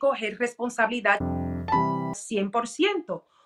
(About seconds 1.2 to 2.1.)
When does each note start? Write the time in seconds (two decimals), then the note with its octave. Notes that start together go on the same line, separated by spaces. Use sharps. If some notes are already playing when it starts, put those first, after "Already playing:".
Already playing: F2 C3 G3 D4
1.68 A5
1.72 C3 E3 G3 B5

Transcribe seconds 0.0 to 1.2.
coger responsabilidad